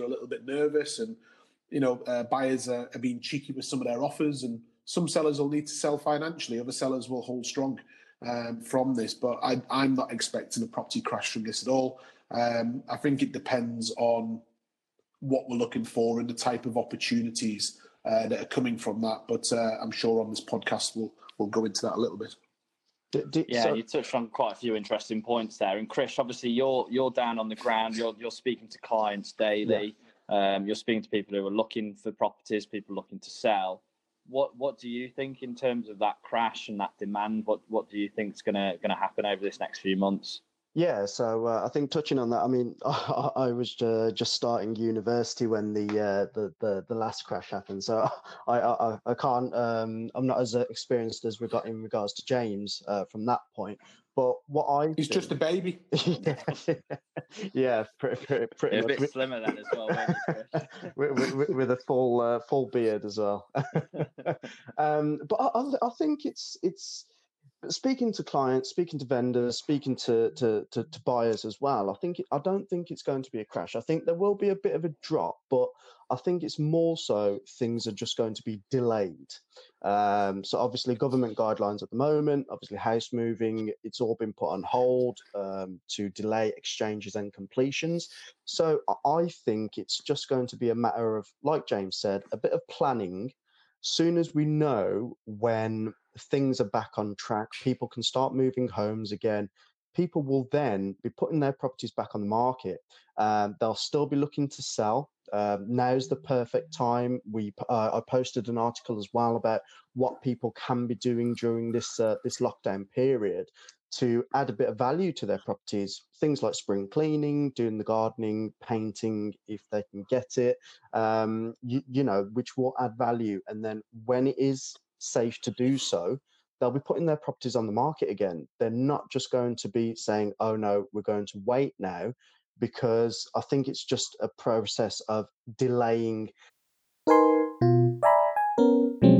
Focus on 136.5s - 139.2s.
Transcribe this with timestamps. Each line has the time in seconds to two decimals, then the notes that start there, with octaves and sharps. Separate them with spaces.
137.07 D#4 A#4 B4 G#5 C6
137.61 B2 F4
138.03 D5 E5 G#5 A#5 B5
138.36 G#5
138.58 B3 C#4 A#4
139.02 B2 F3 F#3 G#3 C4 C#4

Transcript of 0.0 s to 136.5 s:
a little bit nervous, and you know, uh, buyers are, are, being cheeky with some of their offers, and some sellers will need to sell financially. Other sellers will hold strong um, from this, but I, am not expecting a property crash from this at all. Um, I think it depends on what we're looking for and the type of opportunities uh, that are coming from that. But uh, I'm sure on this podcast we'll we'll go into that a little bit. Do, do, yeah, so, you touched on quite a few interesting points there. And Krish, obviously, you're you're down on the ground. You're you're speaking to clients daily. Yeah. Um, you're speaking to people who are looking for properties, people looking to sell. What what do you think in terms of that crash and that demand? What what do you think is gonna gonna happen over this next few months? Yeah, so uh, I think touching on that, I mean, I, I was uh, just starting university when the, uh, the, the the last crash happened, so I I, I can't um, I'm not as experienced as we got in regards to James uh, from that point. But what I he's just a baby. yeah, yeah, pretty, pretty, pretty a bit slimmer then as well, with, with, with, a full uh, full beard as well. um, but I, I think it's it's speaking to clients, speaking to vendors, speaking to, to, to, to buyers as well, I think I don't think it's going to be a crash. I think there will be a bit of a drop, but I think it's more so things are just going to be delayed. Um, so obviously, government guidelines at the moment, obviously house moving, it's all been put on hold um, to delay exchanges and completions. So I think it's just going to be a matter of, like James said, a bit of planning. Soon as we know when things are back on track, people can start moving homes again. People will then be putting their properties back on the market. Um, they'll still be looking to sell. Um, now's the perfect time. We uh, I posted an article as well about what people can be doing during this uh, this lockdown period to add a bit of value to their properties. Things like spring cleaning, doing the gardening, painting if they can get it. Um, you, you know, which will add value. And then when it is safe to do so, they'll be putting their properties on the market again. They're not just going to be saying, oh no, we're going to wait now, because I think it's just a process of delaying